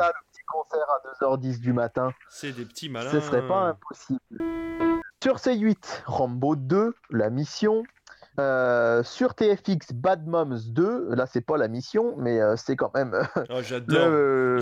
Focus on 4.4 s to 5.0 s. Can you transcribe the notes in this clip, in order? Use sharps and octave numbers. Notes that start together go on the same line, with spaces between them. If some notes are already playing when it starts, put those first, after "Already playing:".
Already playing: E4
E4